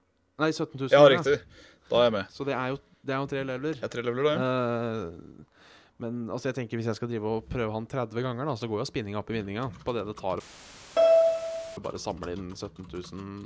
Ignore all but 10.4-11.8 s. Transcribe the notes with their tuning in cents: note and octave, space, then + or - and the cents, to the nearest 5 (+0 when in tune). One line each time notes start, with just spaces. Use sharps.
E5 +0